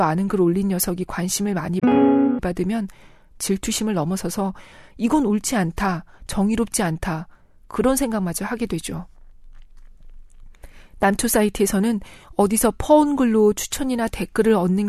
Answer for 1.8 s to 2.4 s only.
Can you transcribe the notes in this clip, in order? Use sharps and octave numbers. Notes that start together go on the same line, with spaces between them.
B3 C#4 G#4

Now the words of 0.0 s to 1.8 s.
않은 글 올린 녀석이 관심을 많이